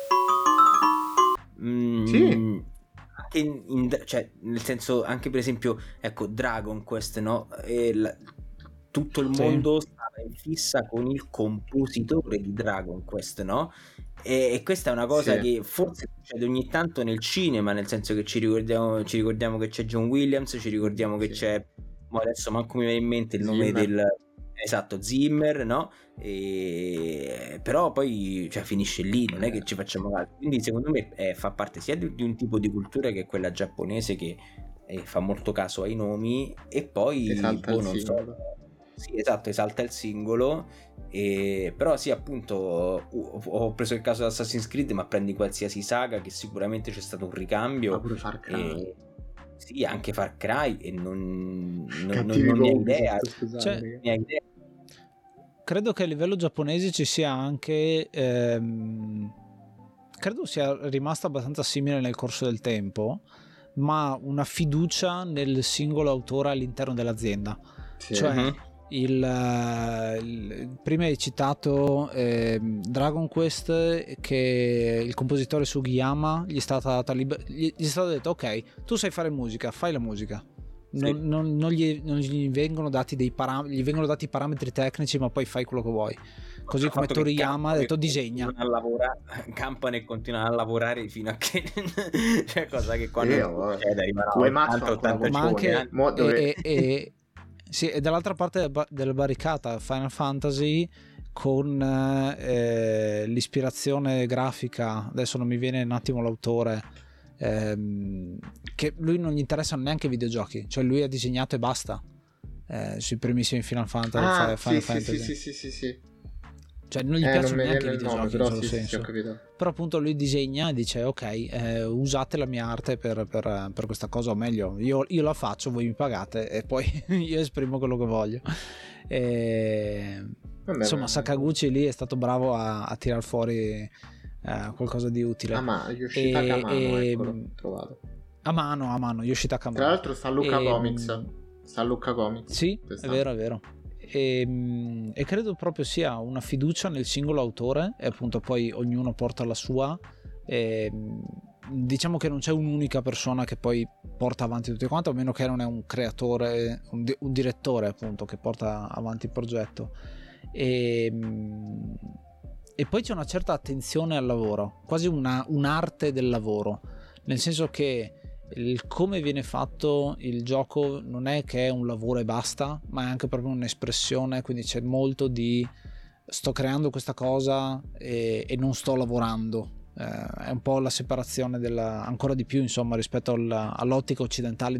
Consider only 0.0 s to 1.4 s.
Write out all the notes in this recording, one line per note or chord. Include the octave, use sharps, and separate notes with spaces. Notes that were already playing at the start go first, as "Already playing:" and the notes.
Already playing: C#5
F#4 B5 C#6
C#6 D#6
D#4 C6 D6
E6
D#6
D6
D#4 B5 C#6
F#4 C6 D6